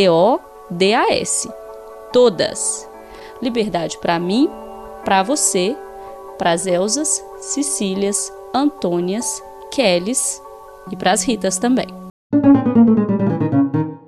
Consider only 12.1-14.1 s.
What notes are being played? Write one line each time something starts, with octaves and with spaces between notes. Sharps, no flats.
D4
C#4
C4
B3
A#3
A3
G#3
G3
G3
F3
E3
D#3
C#3
D#3